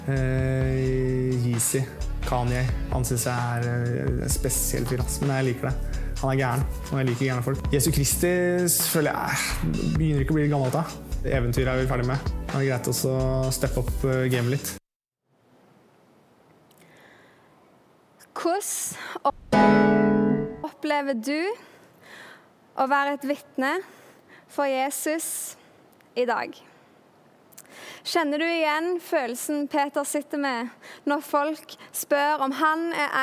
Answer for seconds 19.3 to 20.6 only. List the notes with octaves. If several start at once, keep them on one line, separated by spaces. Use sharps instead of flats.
D3 G#3 B3 E5 F#5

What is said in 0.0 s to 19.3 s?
Yeezy, Kanye, han syns jeg er eh, spesielt fyr, men jeg liker det. Han er gæren, og jeg liker gærne folk. Jesu Kristi føler jeg begynner ikke å bli gammelt av. Eventyret er vi ferdig med. Det er greit også å steppe opp eh, gamet litt. Hvordan